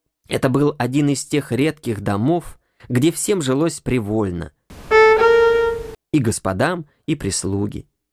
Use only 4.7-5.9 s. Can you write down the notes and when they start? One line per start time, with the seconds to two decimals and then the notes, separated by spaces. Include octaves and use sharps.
4.92 A4
5.20 A#4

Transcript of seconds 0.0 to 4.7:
это был один из тех редких домов, где всем жилось привольно,